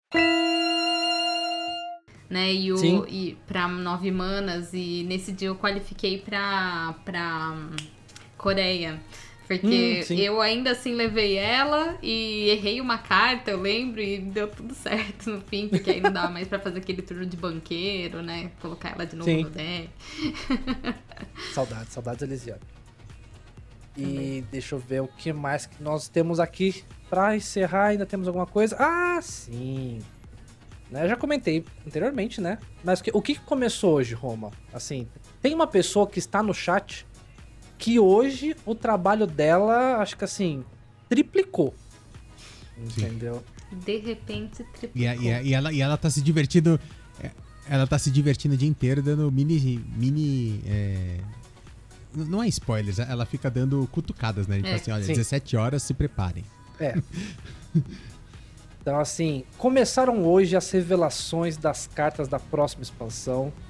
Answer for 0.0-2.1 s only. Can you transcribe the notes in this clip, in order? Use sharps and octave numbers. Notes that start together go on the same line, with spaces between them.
E4 F5 F6 B6 E7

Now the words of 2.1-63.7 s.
né, e o Sim. e pra nove manas e nesse dia eu qualifiquei pra pra hum, Coreia. Porque Hum, eu ainda assim levei ela e errei uma carta, eu lembro, e deu tudo certo no fim, porque aí não dava mais pra fazer aquele turno de banqueiro, né? Colocar ela de novo Sim. no deck. Saudades, saudades Elisiano. E deixa eu ver o que mais que nós temos aqui pra encerrar. Ainda temos alguma coisa? Ah, sim. Né, eu já comentei anteriormente, né? Mas que- o que começou hoje, Roma? Assim, tem uma pessoa que está no chat que hoje o trabalho dela, acho que assim, triplicou. Entendeu? De repente, triplicou. E, a- e a- e ela, e ela tá se divertindo. é, Ela tá se divertindo o dia inteiro dando mini. mini. é, não é spoilers, ela fica dando cutucadas, né? Tipo É, assim, olha, sim. 17 horas, se preparem. É. Então, assim, começaram hoje as revelações das cartas da próxima expansão.